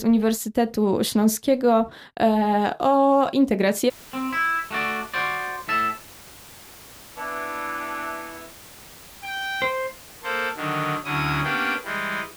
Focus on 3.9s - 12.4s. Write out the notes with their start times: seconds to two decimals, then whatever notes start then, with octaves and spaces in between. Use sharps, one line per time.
4.13 C4
4.33 E4
4.71 A3 F#4 D5
5.14 F#4 C5 D5
5.68 A2 E5 A5
7.17 E3 B3 D4
9.23 G5
9.62 C5
10.23 A#3 A4 C5
10.56 D3 D#3 F#3
11.05 D2 D3 F#3 C#4 E4 D#6
11.44 A#3 B3 C#4 D4 G4 G5
11.84 E3 G3 G#3